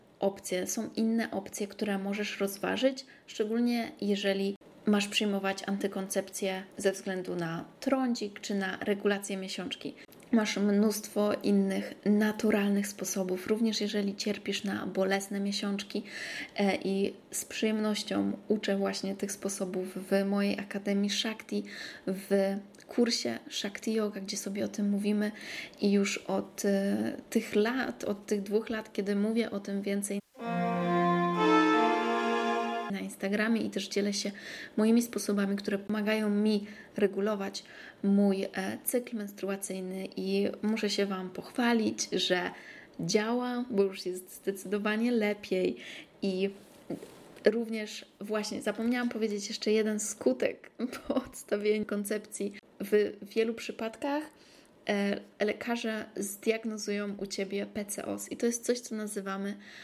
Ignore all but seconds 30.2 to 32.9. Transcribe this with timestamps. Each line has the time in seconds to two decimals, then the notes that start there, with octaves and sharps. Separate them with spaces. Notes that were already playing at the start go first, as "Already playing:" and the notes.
30.41 F3 A#3 C4
30.77 F4
31.37 D#4 A4
31.77 A#3 F4 G#4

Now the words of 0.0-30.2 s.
opcje, są inne opcje, które możesz rozważyć, szczególnie jeżeli masz przyjmować antykoncepcję ze względu na trądzik czy na regulację miesiączki. Masz mnóstwo innych naturalnych sposobów, również jeżeli cierpisz na bolesne miesiączki e, i z przyjemnością uczę właśnie tych sposobów w mojej Akademii Shakti, w kursie Shakti Yoga, gdzie sobie o tym mówimy i już od e, tych lat, od tych dwóch lat, kiedy mówię o tym więcej